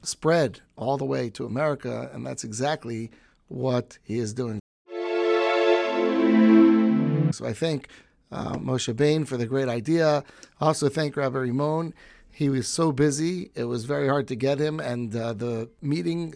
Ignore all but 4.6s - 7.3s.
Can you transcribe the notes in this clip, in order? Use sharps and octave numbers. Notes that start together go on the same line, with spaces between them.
F4 A4 C#5 E5 A5
A3 C4 E4
D3 E3